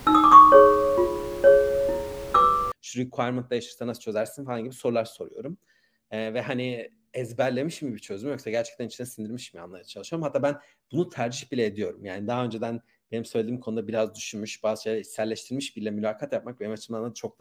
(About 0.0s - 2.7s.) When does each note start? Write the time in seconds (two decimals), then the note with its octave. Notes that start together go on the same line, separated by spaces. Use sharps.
0.07 D#4 E6
0.15 D#6
0.24 D6
0.32 C#6 D#6
0.52 G#4 C#5
0.98 F4
1.44 G#4 C#5
1.89 E4
2.34 G4 B4 D6 E6